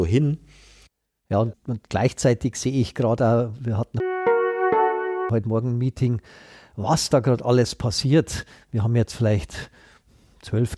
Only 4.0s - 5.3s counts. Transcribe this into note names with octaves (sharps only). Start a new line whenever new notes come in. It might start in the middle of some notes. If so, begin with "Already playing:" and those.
Already playing: F#4
A#4
A4